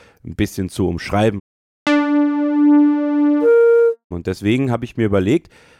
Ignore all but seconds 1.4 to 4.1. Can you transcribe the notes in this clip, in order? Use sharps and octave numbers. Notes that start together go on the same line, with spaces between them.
D4
A#4